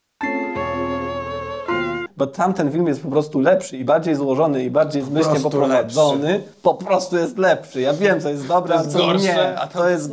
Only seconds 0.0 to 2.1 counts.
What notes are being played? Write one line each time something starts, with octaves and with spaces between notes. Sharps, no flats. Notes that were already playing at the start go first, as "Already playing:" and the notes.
A3 C4 C#4 F4 G#4 A5 A6 C7
E1 C#5
A4 C5
D#2 B2 F4 F5 C6